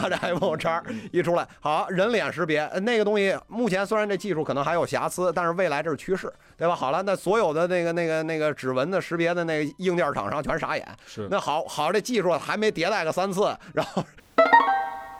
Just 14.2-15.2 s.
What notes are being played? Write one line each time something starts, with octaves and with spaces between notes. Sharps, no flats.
E5
F5
A#5
C#6
G5